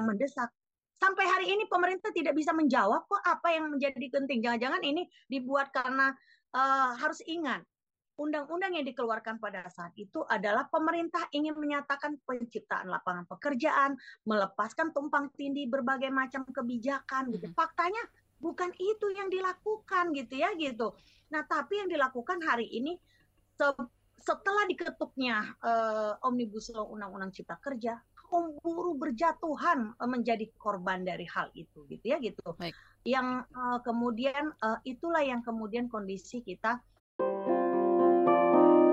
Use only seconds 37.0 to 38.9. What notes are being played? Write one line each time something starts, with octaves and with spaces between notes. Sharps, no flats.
G3 C5
C4 F4
G3
C4 F4
F3 D5
C4 D#4